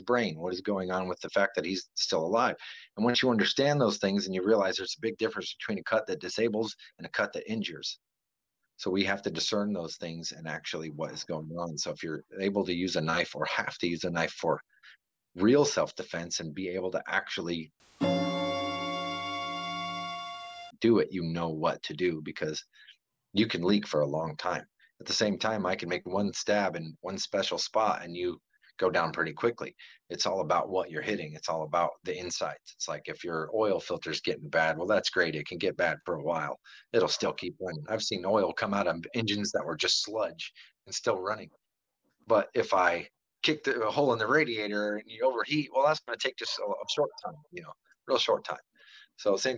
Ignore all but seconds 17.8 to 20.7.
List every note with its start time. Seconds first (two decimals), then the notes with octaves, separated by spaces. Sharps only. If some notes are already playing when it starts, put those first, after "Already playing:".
18.01 G2 F3 C#4 F5 C#6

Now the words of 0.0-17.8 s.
brain? What is going on with the fact that he's still alive? And once you understand those things and you realize there's a big difference between a cut that disables and a cut that injures so we have to discern those things and actually what is going on so if you're able to use a knife or have to use a knife for real self defense and be able to actually